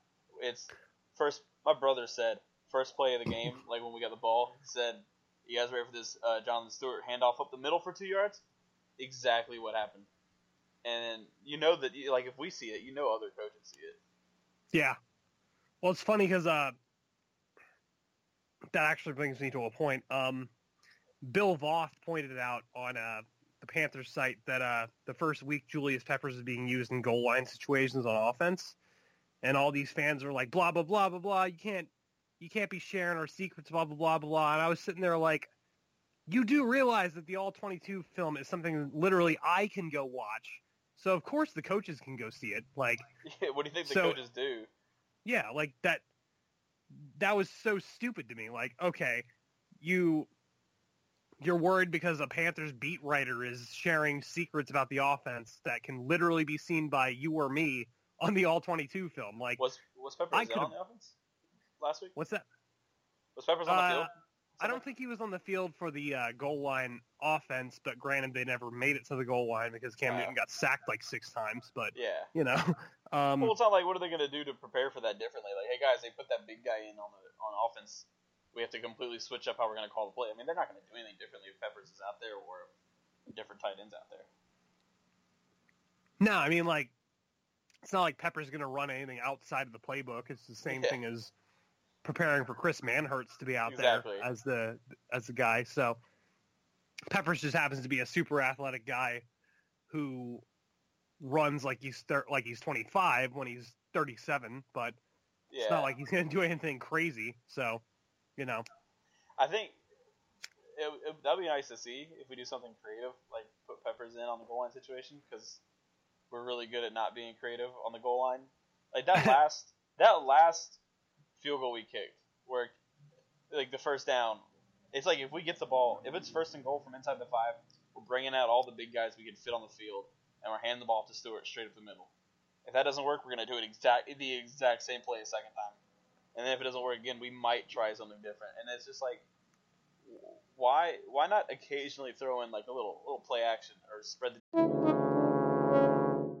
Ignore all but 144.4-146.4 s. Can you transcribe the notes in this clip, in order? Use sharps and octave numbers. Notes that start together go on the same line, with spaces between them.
D2 C#3 E3 E4
D#4
D4
C#4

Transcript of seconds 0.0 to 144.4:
It's first. My brother said first play of the game, like when we got the ball, he said, "You guys ready for this uh, Jonathan Stewart handoff up the middle for two yards?" Exactly what happened, and you know that like if we see it, you know other coaches see it. Yeah. Well, it's funny because uh, that actually brings me to a point. Um, Bill Voth pointed out on uh, the Panthers site that uh, the first week Julius Peppers is being used in goal line situations on offense, and all these fans are like, blah blah blah blah blah. You can't you can't be sharing our secrets, blah blah blah blah. And I was sitting there like, you do realize that the all twenty two film is something literally I can go watch. So of course the coaches can go see it. Like, Yeah, what do you think the coaches do? yeah, like that. That was so stupid to me. Like, okay, you you're worried because a Panthers beat writer is sharing secrets about the offense that can literally be seen by you or me on the all 22 film. Like, Was was Peppers I on the offense last week? what's that? Was Peppers on the Uh, field? I don't think he was on the field for the uh, goal line offense, but granted, they never made it to the goal line because Cam. Newton got sacked like six times. But Yeah. you know, um, Well, it's not like what are they going to do to prepare for that differently? Like, hey guys, they put that big guy in on the on offense. We have to completely switch up how we're going to call the play. I mean, they're not going to do anything differently if Peppers is out there or different tight ends out there. No, I mean like it's not like Pepper's is going to run anything outside of the playbook. It's the same Yeah. thing as preparing for Chris Manhertz to be out Exactly. there as the as the guy. So Peppers just happens to be a super athletic guy who runs like he's thir- like he's 25 when he's 37, but Yeah, it's not like he's going to do anything crazy. So, you know, I think it, it, that'd be nice to see if we do something creative, like put Peppers in on the goal line situation, because we're really good at not being creative on the goal line. Like that last that last field goal we kicked, where like the first down, it's like if we get the ball, if it's first and goal from inside the five, we're bringing out all the big guys we can fit on the field, and we're handing the ball to Stewart straight up the middle. If that doesn't work, we're gonna do it exact the exact same play a second time. And then if it doesn't work again, we might try something different. And it's just like, why why not occasionally throw in like a little little play action or spread the